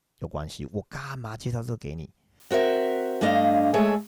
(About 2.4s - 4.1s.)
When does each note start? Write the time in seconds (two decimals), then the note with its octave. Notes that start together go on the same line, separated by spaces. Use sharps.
2.51 C4 F#4 A#4 E5
3.21 G2 A3 D4 D#5 F5
3.74 G#3 A3 G#4 A4 C#5 E5